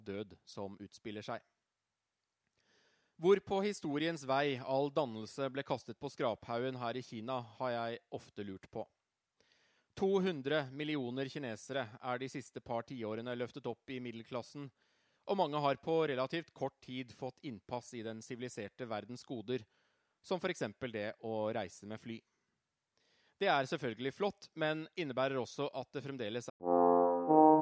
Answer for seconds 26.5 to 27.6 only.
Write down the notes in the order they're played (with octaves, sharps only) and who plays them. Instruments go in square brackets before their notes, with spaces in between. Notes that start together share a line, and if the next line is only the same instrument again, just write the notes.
[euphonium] F2
D#3